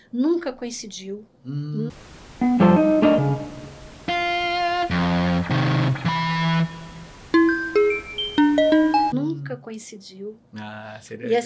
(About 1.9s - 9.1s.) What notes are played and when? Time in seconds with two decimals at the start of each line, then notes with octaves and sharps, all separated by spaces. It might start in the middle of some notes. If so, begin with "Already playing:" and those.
2.41 B3
2.60 F2 F3 G3 A4 C5 A5
2.76 D#4
3.02 A3 D4 A#4 D5 D#5
3.18 C#3
4.09 F4
4.90 F2
5.50 C3 D#3
6.05 E3 B5
7.34 E4
7.49 G6
7.76 G#4
7.90 D7
8.18 G7
8.38 D4
8.58 D#5
8.72 D#4
8.94 G#5